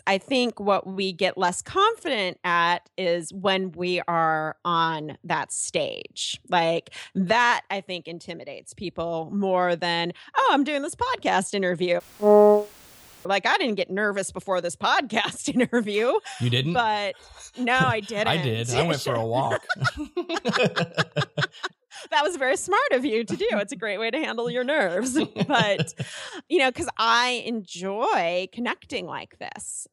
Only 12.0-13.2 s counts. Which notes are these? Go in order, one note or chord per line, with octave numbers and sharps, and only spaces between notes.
G#3